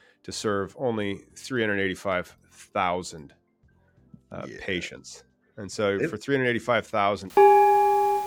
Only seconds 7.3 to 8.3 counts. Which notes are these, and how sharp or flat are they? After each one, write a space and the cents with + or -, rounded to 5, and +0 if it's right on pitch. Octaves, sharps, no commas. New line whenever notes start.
G4 +25 G#5 +0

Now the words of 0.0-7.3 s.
to serve only 385,000 uh, Yeah. patients. And so It- for 385,000